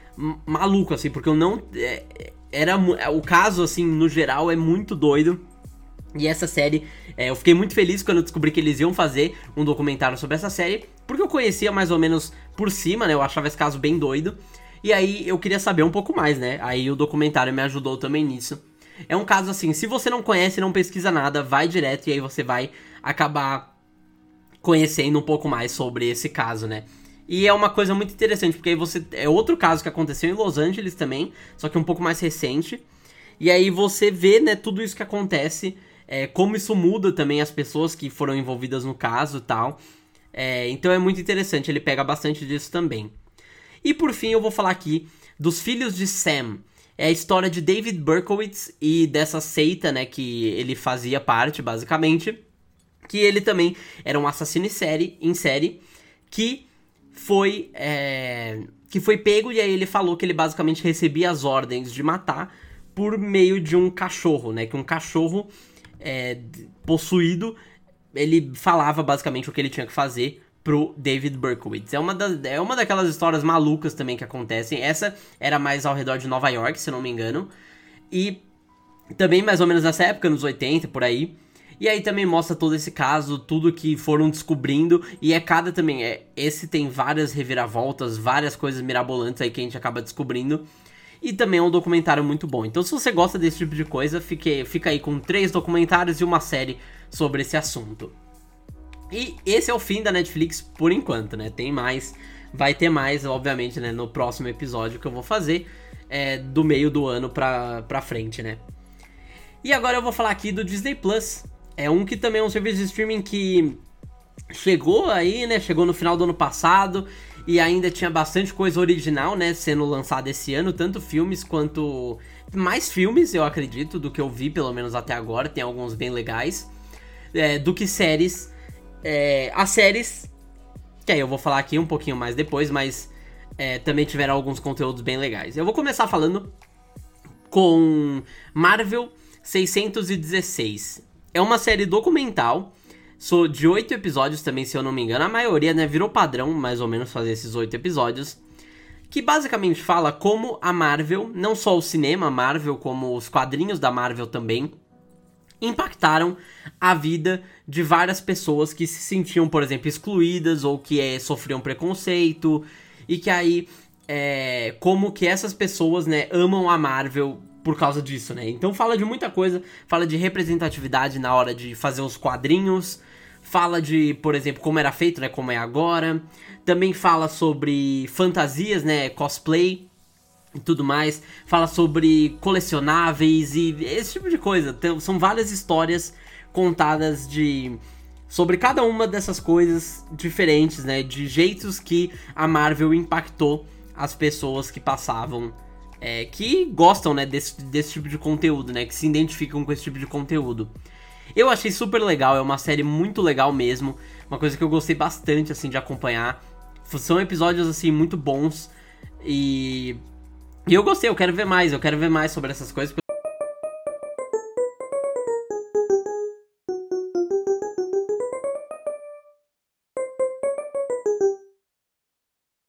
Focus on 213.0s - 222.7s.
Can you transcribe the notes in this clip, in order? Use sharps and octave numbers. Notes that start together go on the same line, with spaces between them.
D5
D#5
D5
D#5
D5
D5
C5
A4
B4
C5
C#5
C#5
B4
A#4
G#4
G#4
G4
G#4
F#4
F#4
F4
G4
G4
G#4
F#4
G4
G#4
B4
C5
C#5
D5
D#5
D5
C5
C5
C#5
D5
C#5
B4
G#4
G4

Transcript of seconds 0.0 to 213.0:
maluco, assim, porque eu não. É, era o caso, assim, no geral, é muito doido. E essa série, é, eu fiquei muito feliz quando eu descobri que eles iam fazer um documentário sobre essa série, porque eu conhecia mais ou menos por cima, né? Eu achava esse caso bem doido. E aí eu queria saber um pouco mais, né? Aí o documentário me ajudou também nisso. É um caso assim, se você não conhece, não pesquisa nada, vai direto e aí você vai acabar conhecendo um pouco mais sobre esse caso, né? E é uma coisa muito interessante, porque aí você. É outro caso que aconteceu em Los Angeles também, só que um pouco mais recente. E aí você vê, né, tudo isso que acontece, é, como isso muda também as pessoas que foram envolvidas no caso e tal. É, então é muito interessante, ele pega bastante disso também. E por fim eu vou falar aqui dos filhos de Sam. É a história de David Berkowitz e dessa seita, né, que ele fazia parte, basicamente. Que ele também era um assassino em série, em série que foi é, que foi pego e aí ele falou que ele basicamente recebia as ordens de matar por meio de um cachorro, né? Que um cachorro é, possuído ele falava basicamente o que ele tinha que fazer pro David Berkowitz. É uma, é uma daquelas histórias malucas também que acontecem. Essa era mais ao redor de Nova York, se não me engano. E também mais ou menos nessa época, nos 80, por aí. E aí também mostra todo esse caso, tudo que foram descobrindo. E é cada também. É, esse tem várias reviravoltas, várias coisas mirabolantes aí que a gente acaba descobrindo. E também é um documentário muito bom. Então, se você gosta desse tipo de coisa, fique, fica aí com três documentários e uma série sobre esse assunto. E esse é o fim da Netflix por enquanto, né? Tem mais, vai ter mais, obviamente, né? No próximo episódio que eu vou fazer, é, do meio do ano pra, pra frente, né? E agora eu vou falar aqui do Disney Plus. É um que também é um serviço de streaming que chegou aí, né? Chegou no final do ano passado e ainda tinha bastante coisa original, né? Sendo lançada esse ano, tanto filmes quanto. Mais filmes, eu acredito, do que eu vi, pelo menos até agora. Tem alguns bem legais. É, do que séries. É, as séries. Que aí eu vou falar aqui um pouquinho mais depois, mas é, também tiveram alguns conteúdos bem legais. Eu vou começar falando com Marvel 616. É uma série documental Sou de oito episódios também, se eu não me engano. A maioria, né, virou padrão, mais ou menos, fazer esses oito episódios. Que basicamente fala como a Marvel, não só o cinema Marvel, como os quadrinhos da Marvel também, impactaram a vida de várias pessoas que se sentiam, por exemplo, excluídas ou que é, sofriam preconceito. E que aí, é, como que essas pessoas, né, amam a Marvel por causa disso, né? Então fala de muita coisa, fala de representatividade na hora de fazer os quadrinhos, fala de, por exemplo, como era feito, né, como é agora. Também fala sobre fantasias, né, cosplay e tudo mais. Fala sobre colecionáveis e esse tipo de coisa. Então, são várias histórias contadas de sobre cada uma dessas coisas diferentes, né, de jeitos que a Marvel impactou as pessoas que passavam é, que gostam, né, desse, desse tipo de conteúdo, né, que se identificam com esse tipo de conteúdo. Eu achei super legal, é uma série muito legal mesmo, uma coisa que eu gostei bastante assim de acompanhar. São episódios assim muito bons e e eu gostei, eu quero ver mais, eu quero ver mais sobre essas coisas, porque